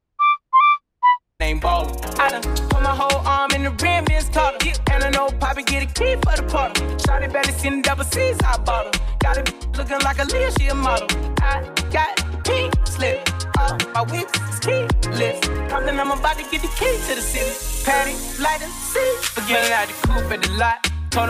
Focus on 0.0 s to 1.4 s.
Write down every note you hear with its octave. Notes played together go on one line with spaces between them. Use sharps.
D6
C6
D6
B5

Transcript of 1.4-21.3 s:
ain't ballin'. I done put my whole arm in the rim, Vince Carter. And I know Poppy get a key for the party. Shotty better seen the double C's, I bought her. Got it looking like a Leah, she a model. I got pink slip. All my is keyless. Compton, I'm about to get the key to the city. Patty, light and see. Forgetting out the coupe at the lot. Told